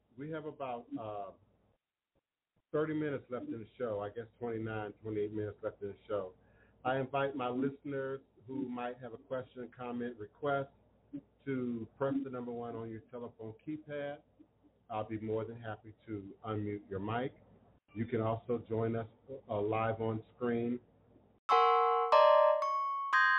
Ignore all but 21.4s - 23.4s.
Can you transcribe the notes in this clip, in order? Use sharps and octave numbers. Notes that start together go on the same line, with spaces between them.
A#4 F#5 G#5 C6 C#6 E6
D5 D#5 A5 A#5 C6 D6
C#6
C6 D#6 G6 G#6 A#6